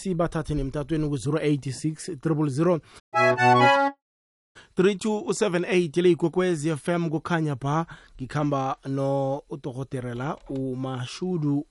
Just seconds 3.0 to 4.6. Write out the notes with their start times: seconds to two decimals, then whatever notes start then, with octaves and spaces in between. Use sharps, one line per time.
3.15 B2 E5 G#5
3.37 B2 F#5 A5
3.55 C#6
3.59 C#4 G#5 B5